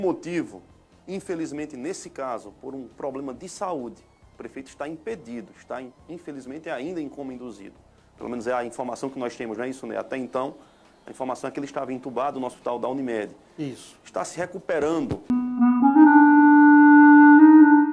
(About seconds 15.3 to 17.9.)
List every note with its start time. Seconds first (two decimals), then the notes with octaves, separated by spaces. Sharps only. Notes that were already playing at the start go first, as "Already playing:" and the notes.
Already playing: B3
15.60 B3
15.82 C#4
15.95 D#4
16.05 D4
17.39 D#4
17.62 D4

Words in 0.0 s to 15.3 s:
motivo, infelizmente nesse caso, por um problema de saúde, o prefeito está impedido, está infelizmente ainda em coma induzido. Pelo menos é a informação que nós temos, não é isso, né? Até então, a informação é que ele estava entubado no hospital da Unimed. Isso. Está se recuperando